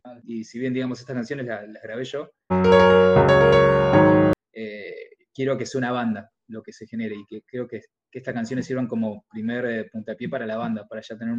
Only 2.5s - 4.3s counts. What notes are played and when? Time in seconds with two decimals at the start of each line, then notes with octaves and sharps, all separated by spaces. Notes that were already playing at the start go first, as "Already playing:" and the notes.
Already playing: F#2 F#3
2.64 A#4
2.72 C#5
2.79 A#4
2.90 A#4
3.16 C#2 C#3 F#3
3.29 C#5
3.41 A#4
3.52 C#5
3.93 G#2 D#3 F#3 C#5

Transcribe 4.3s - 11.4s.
eh, quiero que sea una banda lo que se genere y que creo que que estas canciones sirvan como primer eh, puntapié para la banda, para ya tener un